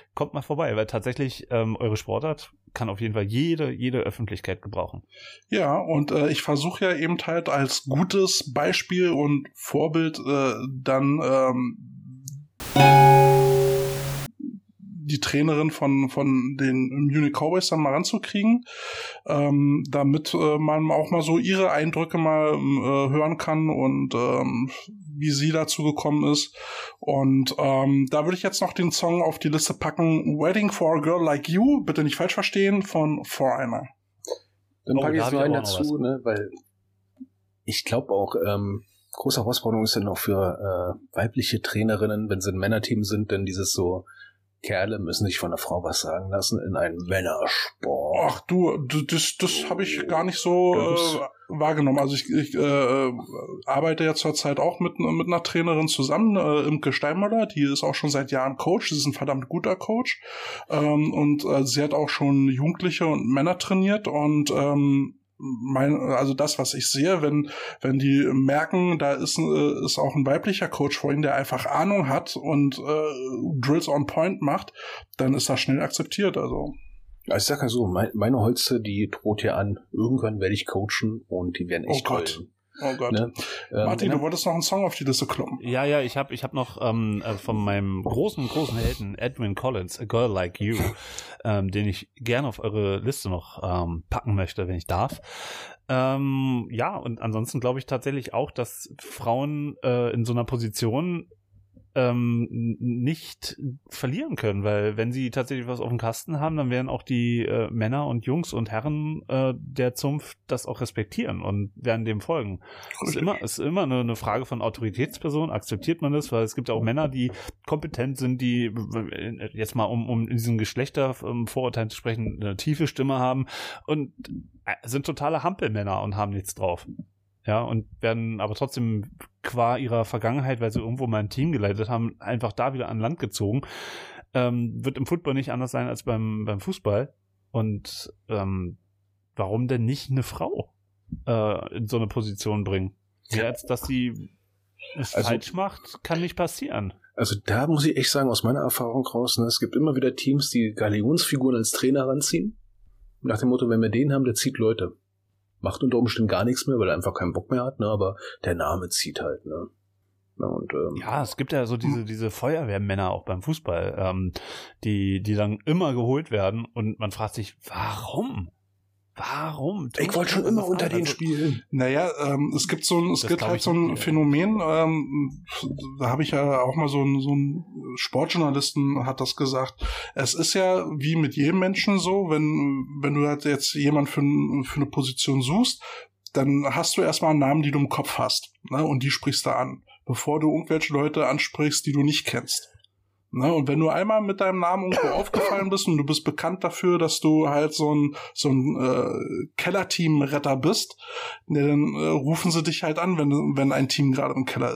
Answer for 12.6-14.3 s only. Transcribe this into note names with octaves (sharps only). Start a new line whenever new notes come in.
C#3 G4 F#5 G#5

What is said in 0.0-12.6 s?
kommt mal vorbei, weil tatsächlich ähm, eure Sportart kann auf jeden Fall jede, jede Öffentlichkeit gebrauchen. Ja, und äh, ich versuche ja eben halt als gutes Beispiel und Vorbild äh, dann ähm,